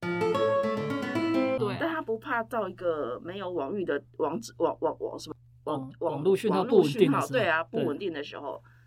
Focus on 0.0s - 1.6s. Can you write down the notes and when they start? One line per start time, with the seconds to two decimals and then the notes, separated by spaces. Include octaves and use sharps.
0.02 F3
0.21 A4
0.34 C#5
0.63 A3
0.77 D3
0.90 C#4
1.02 B3
1.15 E4
1.34 C4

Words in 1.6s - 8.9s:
对，但他不怕到一个没有网域的网址网网网什么网网络讯号不稳定的时候，对啊，不稳定的时候，